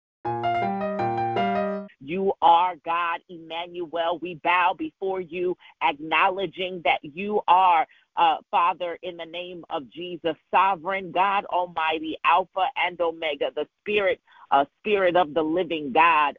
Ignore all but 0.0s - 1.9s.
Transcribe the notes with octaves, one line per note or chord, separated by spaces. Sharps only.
A#2 G#5
F5
F5
G3 G5
D#5
A#2 G5
G5
G3 F5
D#5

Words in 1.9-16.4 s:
You are God, Emmanuel. We bow before you, acknowledging that you are uh, Father, in the name of Jesus, sovereign God Almighty, Alpha and Omega, the Spirit, uh, Spirit of the living God.